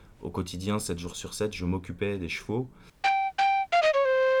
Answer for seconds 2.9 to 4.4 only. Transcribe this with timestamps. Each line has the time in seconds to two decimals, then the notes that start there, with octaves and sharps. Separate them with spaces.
3.04 G5
3.38 G5
3.72 F5
3.83 D#5
3.94 C#5
4.05 C5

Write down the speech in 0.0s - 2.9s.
au quotidien, 7 jours sur 7, je m'occupais des chevaux.